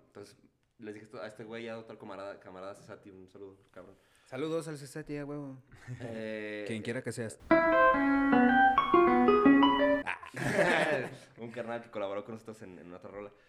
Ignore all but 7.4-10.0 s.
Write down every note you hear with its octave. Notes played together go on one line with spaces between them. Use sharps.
E4
C5
C#4
B3
G5
C#6
F4
B3
G#4
C#4
B5
D5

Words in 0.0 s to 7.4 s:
Entonces les dije esto a este güey y a otro camarada, camarada Cesati, un saludo, cabrón. Saludos al Cesati, a huevo. Eh, Quien quiera que seas.